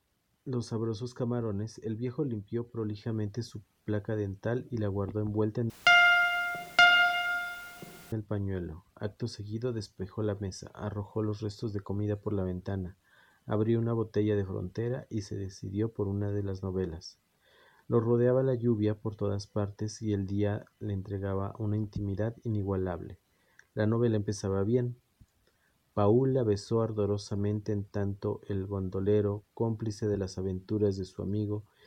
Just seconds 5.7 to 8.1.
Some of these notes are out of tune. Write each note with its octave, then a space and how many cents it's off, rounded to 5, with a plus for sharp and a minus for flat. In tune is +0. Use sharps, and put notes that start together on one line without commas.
F5 +10
F5 +15